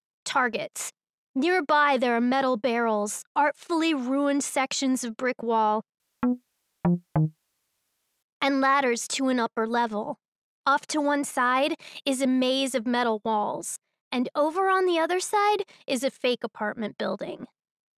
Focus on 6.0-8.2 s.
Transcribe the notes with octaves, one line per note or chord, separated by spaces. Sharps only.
B3
F3
D#3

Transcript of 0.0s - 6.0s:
Targets. Nearby, there are metal barrels, artfully ruined sections of brick wall,